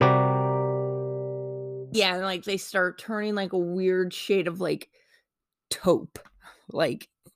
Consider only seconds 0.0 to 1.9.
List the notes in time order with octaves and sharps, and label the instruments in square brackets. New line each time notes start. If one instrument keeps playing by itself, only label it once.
[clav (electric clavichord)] C3 G3 F#4 [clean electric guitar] G4 A#4 D5